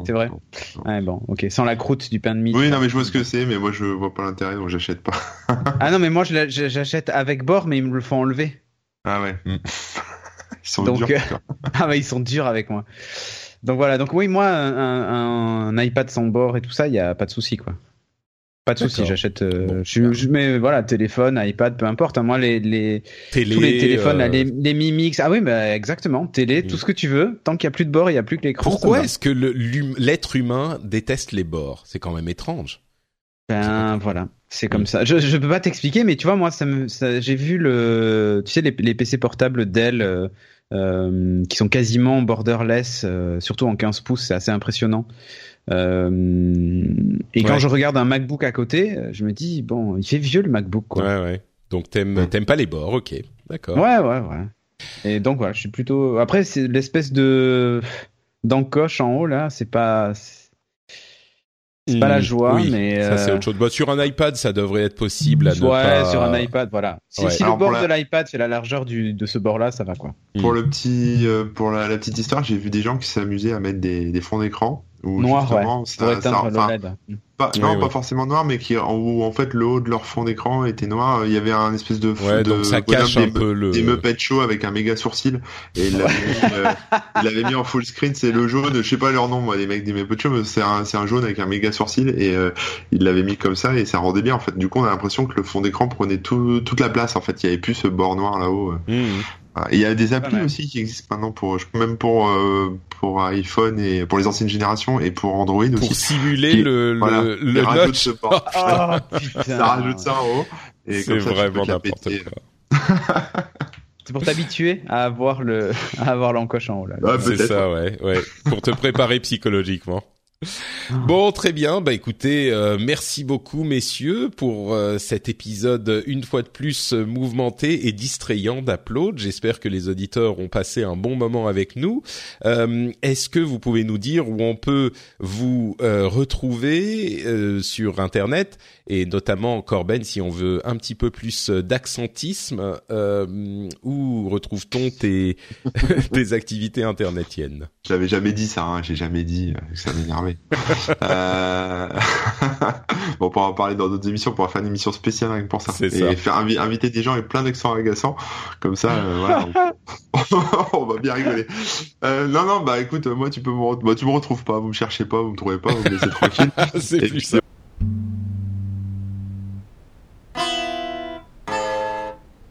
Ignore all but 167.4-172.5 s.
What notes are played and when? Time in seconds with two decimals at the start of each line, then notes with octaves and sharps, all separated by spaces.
167.81 G2 A3
170.35 B3 E4 F4
171.47 G#2 A4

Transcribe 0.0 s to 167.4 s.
C'est vrai Non. Ouais, bon, ok. Sans la croûte du pain de mie. Oui, non, mais je vois ce que c'est, mais moi je vois pas l'intérêt, donc j'achète pas. Ah non, mais moi j'achète avec bord, mais ils me le font enlever. Ah ouais. Ils sont Donc, durs. euh. Ah bah ils sont durs avec moi. Donc voilà, donc oui, moi un, iPad sans bord et tout ça, il y a pas de souci quoi. Pas de souci, j'achète. euh, Bon, je, je mets voilà téléphone, iPad, peu importe. hein. moi les les Télé, tous les téléphones, là, euh, les les Mi Mix, ah oui, bah exactement, télé, tout ce que tu veux. Tant qu'il y a plus de bord, il y a plus que l'écran. Pourquoi est-ce que l'être humain déteste les bords? C'est quand même étrange. Ben voilà, c'est Mm. comme ça. Je je peux pas t'expliquer, mais tu vois moi ça me ça, j'ai vu le tu sais les les PC portables Dell euh, qui sont quasiment borderless, euh, surtout en 15 pouces, c'est assez impressionnant. Euh, et quand Ouais. je regarde un MacBook à côté, euh, je me dis bon, il fait vieux le MacBook quoi. Ouais, ouais. Donc t'aimes t'aimes pas les bords, ok, d'accord. Ouais ouais ouais. Et donc voilà, je suis plutôt. Après c'est l'espèce de d'encoche en haut là, c'est pas c'est pas la Mm, joie, oui, mais ça c'est euh, autre chose. Bah, sur un iPad, ça devrait être possible à ouais, pas. sur un iPad, voilà. Si, Ouais. si Alors, le bord pour la- de l'iPad fait la largeur du, de ce bord-là, ça va quoi. Pour le petit, euh, pour la, la petite histoire, j'ai vu des gens qui s'amusaient à mettre des, des fonds d'écran Noir, Pour ça, ça- éteindre enfin, l'OLED. Pas, non, oui. pas forcément noir, mais qui en- où en fait le haut de leur fond d'écran était noir. Il y avait un espèce de, Ouais, de donc ça cache des, un peu le. des Muppet Show avec un méga sourcil et il l'avait mis, euh, il l'avait mis en full screen. C'est le jaune, je sais pas leur nom, moi, les mecs des Muppet Show, mais c'est un, c'est un jaune avec un méga sourcil et euh, il l'avait mis comme ça et ça rendait bien en fait. Du coup, on a l'impression que le fond d'écran prenait tout, toute la place en fait. Il y avait plus ce bord noir là-haut. euh. Et il y a des applis aussi qui existent maintenant pour, même pour euh, pour iPhone et pour les anciennes générations et pour Android Pour aussi. simuler Qui- le le, Voilà, le rajoutent notch. Oh putain. ça rajoute ça en haut. Et C'est comme ça, tu peux vraiment quoi. C'est pour t'habituer à avoir le, à avoir l'encoche en haut là. Ouais, C'est ça, ouais, ouais. Pour te préparer psychologiquement. Bon, très bien. Bah écoutez, euh, merci beaucoup messieurs pour euh, cet épisode une fois de plus euh, mouvementé et distrayant d'Upload. J'espère que les auditeurs ont passé un bon moment avec nous. Euh, Est-ce que vous pouvez nous dire où on peut vous euh, retrouver sur Internet et notamment Corben si on veut un petit peu plus d'accentisme Où retrouve-t-on tes tes activités internetiennes? Je l'avais jamais dit ça, hein, j'ai jamais dit euh, que euh... bon, pour en parler dans d'autres émissions, on pourra faire une émission spéciale rien que pour ça. C'est et ça. faire invi- inviter des gens avec plein d'accents agaçants, comme ça, euh, voilà, on... on va bien rigoler. Euh, non, non, bah écoute, moi tu peux me, bah, tu me retrouves pas, vous me cherchez pas, vous me trouvez pas, vous me laissez tranquille. C'est plus ça.